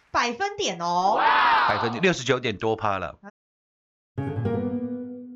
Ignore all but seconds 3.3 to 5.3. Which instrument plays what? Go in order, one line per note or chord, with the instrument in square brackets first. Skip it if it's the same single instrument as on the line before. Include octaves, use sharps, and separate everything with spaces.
[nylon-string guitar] C#3
D3
A#2
A#3
B3